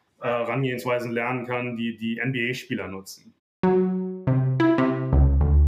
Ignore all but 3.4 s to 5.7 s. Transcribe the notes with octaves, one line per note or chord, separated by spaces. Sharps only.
F#3
C3
E4
C3
C#2
D2